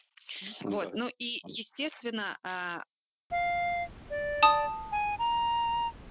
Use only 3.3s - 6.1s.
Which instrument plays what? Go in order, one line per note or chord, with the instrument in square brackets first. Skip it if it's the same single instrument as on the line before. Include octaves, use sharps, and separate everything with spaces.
[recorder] F5
D5
[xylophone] A5 D#6
[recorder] G#5
A#5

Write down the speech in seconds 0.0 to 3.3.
Вот, ну и, естественно, а,